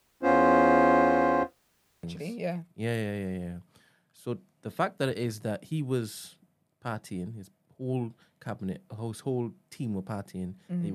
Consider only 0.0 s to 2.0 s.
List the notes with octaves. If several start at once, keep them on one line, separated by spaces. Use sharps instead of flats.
E2 B3 C#4 F4 C5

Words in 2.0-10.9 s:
actually. Yeah. Yeah, yeah, yeah, yeah. So the fact that it is that he was partying, his whole cabinet, his whole team were partying, he Mm-hmm.